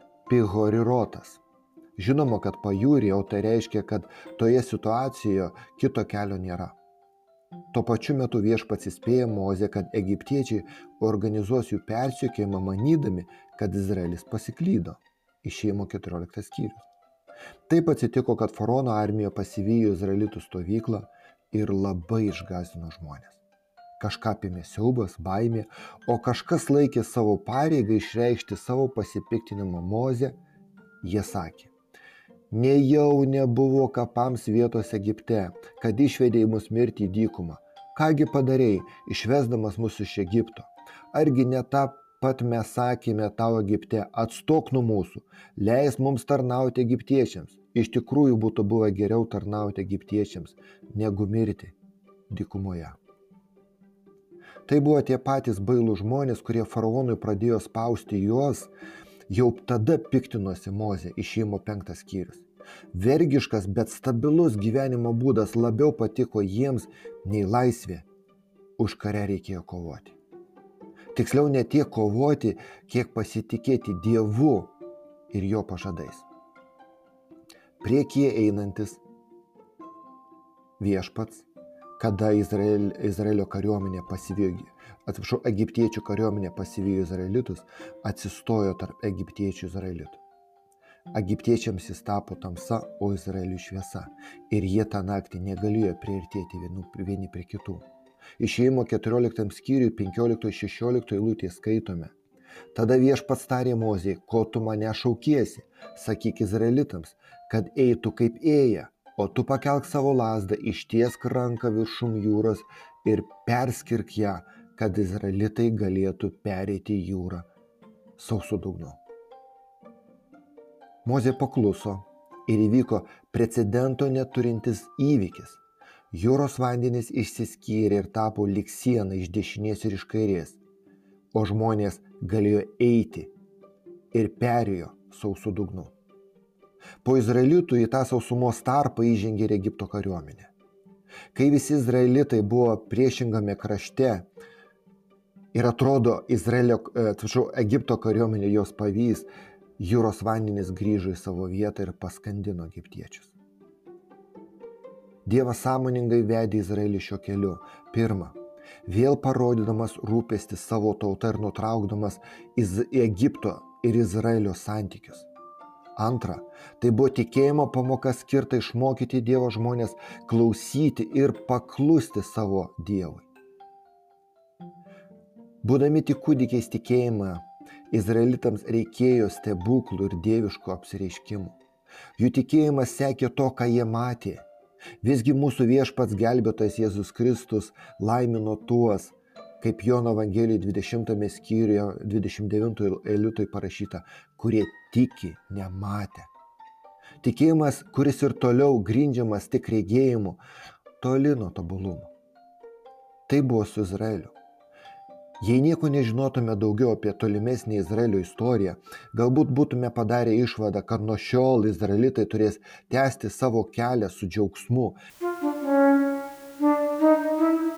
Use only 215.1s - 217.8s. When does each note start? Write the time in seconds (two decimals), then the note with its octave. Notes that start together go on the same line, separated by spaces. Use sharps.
215.21 F4
215.41 D4
215.60 C#4
216.60 D4
216.99 D#4
217.38 E4